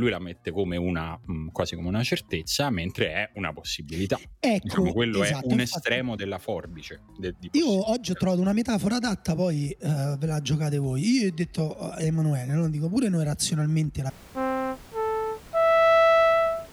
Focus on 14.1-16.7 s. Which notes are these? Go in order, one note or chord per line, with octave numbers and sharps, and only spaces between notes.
C4
A4
E5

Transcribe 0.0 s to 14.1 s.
lui la mette come una mm, quasi come una certezza, mentre è una possibilità. Ecco, diciamo, quello esatto, è un infatti, estremo della forbice. De, io oggi ho trovato una metafora adatta, poi uh, ve la giocate voi. Io ho detto a Emanuele, lo dico pure noi razionalmente la